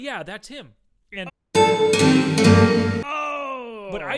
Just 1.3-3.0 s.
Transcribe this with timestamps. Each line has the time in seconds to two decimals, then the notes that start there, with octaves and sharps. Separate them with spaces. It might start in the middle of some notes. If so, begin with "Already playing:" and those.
1.55 G2 A4
1.93 A#3
1.99 D#3 G3 C4
2.38 A3
2.44 G2 A#3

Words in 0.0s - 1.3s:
Yeah, that's him. And